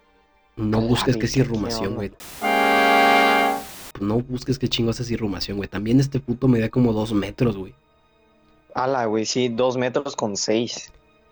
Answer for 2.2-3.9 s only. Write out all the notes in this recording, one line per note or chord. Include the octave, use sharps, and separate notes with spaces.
G#3 A#3 C#4 G4 F5 G5